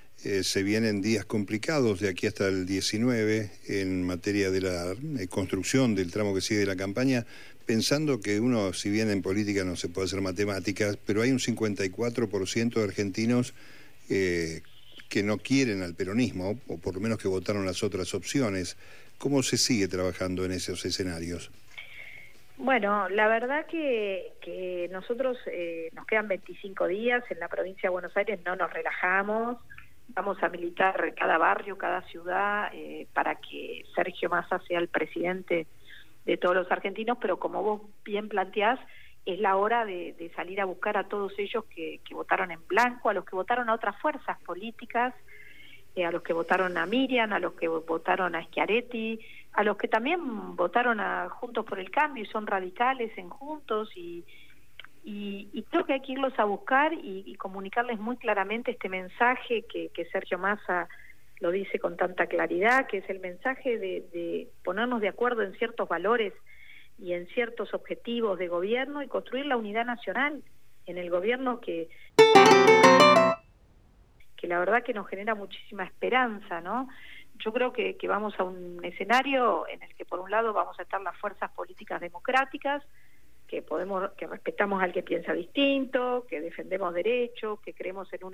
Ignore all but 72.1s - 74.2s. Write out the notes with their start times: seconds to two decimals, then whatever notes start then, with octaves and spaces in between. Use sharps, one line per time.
72.19 A4
72.35 B2 F#3 C4 G4
72.46 A4
72.51 G4
72.67 A4
72.83 B2 F#3 C4 C5
73.00 D5
73.16 E5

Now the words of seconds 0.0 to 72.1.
eh, se vienen días complicados de aquí hasta el 19 en materia de la eh, construcción del tramo que sigue de la campaña, pensando que uno, si bien en política no se puede hacer matemáticas, pero hay un 54% de argentinos eh, que no quieren al peronismo, o por lo menos que votaron las otras opciones. ¿Cómo se sigue trabajando en esos escenarios? Bueno, la verdad que, que nosotros eh, nos quedan 25 días en la provincia de Buenos Aires, no nos relajamos, vamos a militar cada barrio, cada ciudad eh, para que Sergio Massa sea el presidente de todos los argentinos, pero como vos bien planteás, es la hora de, salir a buscar a todos ellos que, votaron en blanco, a los que votaron a otras fuerzas políticas, eh, a los que votaron a Miriam, a los que votaron a Schiaretti, a los que también votaron a Juntos por el Cambio y son radicales en Juntos y, y, creo que hay que irlos a buscar y, comunicarles muy claramente este mensaje que, Sergio Massa lo dice con tanta claridad, que es el mensaje de, ponernos de acuerdo en ciertos valores y en ciertos objetivos de gobierno y construir la unidad nacional en el gobierno que